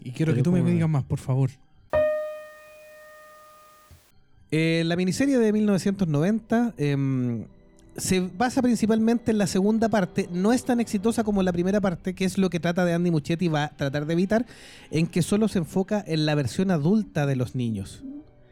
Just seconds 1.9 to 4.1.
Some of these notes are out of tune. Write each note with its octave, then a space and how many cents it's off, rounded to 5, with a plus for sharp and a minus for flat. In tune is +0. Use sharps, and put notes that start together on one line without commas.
D#5 -30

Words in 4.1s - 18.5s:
Eh, la miniserie de 1990 em, se basa principalmente en la segunda parte. No es tan exitosa como la primera parte, que es lo que trata de Andy Muschietti va a tratar de evitar, en que solo se enfoca en la versión adulta de los niños.